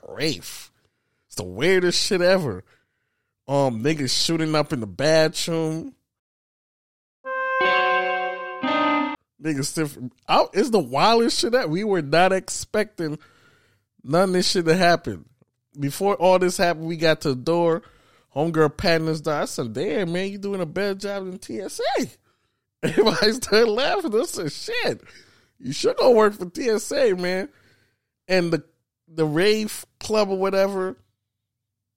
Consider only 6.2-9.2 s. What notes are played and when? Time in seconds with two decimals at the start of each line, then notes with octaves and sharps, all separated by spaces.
7.26 C5
7.61 F#4 C#5
8.63 C4 D4 D#4